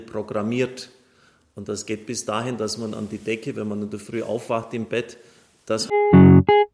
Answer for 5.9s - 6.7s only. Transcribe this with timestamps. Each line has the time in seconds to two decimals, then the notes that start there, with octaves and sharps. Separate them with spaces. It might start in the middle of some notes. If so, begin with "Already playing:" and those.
Already playing: G#4
6.13 F#2 C#3 F#3
6.49 G#4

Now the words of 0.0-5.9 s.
programmiert. Und das geht bis dahin, dass man an die Decke, wenn man in der Früh aufwacht im Bett, das,